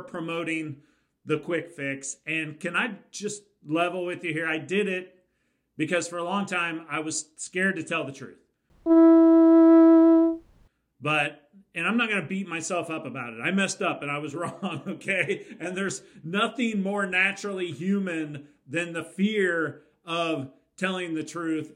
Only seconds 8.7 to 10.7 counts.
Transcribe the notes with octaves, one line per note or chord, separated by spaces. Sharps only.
E4